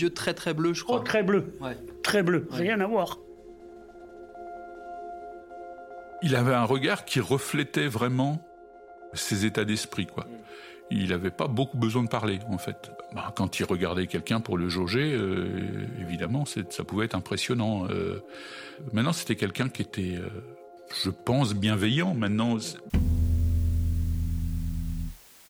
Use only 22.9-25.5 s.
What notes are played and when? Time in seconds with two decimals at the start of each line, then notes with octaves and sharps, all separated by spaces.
22.94 D1 E2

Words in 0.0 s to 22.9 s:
yeux très très bleus, je Oh, crois. très bleu. Ouais. Très bleu. Ouais. Rien à voir. Il avait un regard qui reflétait vraiment ses états d'esprit, quoi. Il n'avait pas beaucoup besoin de parler, en fait. Bah, quand il regardait quelqu'un pour le jauger, euh, évidemment, c'est- ça pouvait être impressionnant. Euh, maintenant, c'était quelqu'un qui était, euh, je pense, bienveillant. Maintenant,